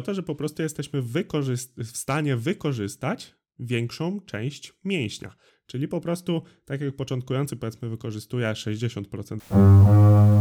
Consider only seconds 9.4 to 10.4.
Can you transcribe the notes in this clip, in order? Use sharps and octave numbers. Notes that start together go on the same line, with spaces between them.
G2
G#2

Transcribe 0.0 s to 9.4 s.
to, że po prostu jesteśmy w stanie wykorzystać większą część mięśnia. Czyli po prostu, tak jak początkujący powiedzmy wykorzystuje 60%